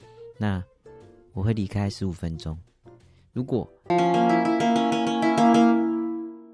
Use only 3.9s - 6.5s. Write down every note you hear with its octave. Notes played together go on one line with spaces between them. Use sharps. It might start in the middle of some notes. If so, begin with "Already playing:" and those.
Already playing: F3
C#4
A#3
E4
E4
A#3
C#4
C#4
C#4
E4
A#3
A#3